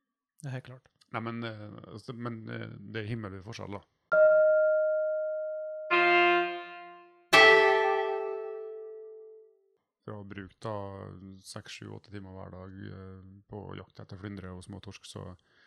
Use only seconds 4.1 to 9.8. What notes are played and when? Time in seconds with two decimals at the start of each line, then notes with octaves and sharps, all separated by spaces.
4.12 D#5 F6
5.91 F3 F4
7.33 G4 A4 E5 G5 A5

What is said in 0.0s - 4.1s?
Det er helt klart. Nei, men, eh, altså, men det er himmelvid forskjell, da.